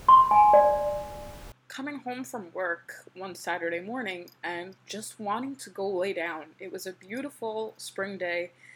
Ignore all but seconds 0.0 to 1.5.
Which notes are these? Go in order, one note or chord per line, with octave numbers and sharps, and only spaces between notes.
C6
G#5
D5